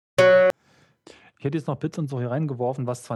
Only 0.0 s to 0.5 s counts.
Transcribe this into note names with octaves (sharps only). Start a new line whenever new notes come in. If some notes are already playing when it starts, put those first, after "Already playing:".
F#3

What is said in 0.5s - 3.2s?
Ich hätte jetzt noch Bits und so hier reingeworfen, was zwar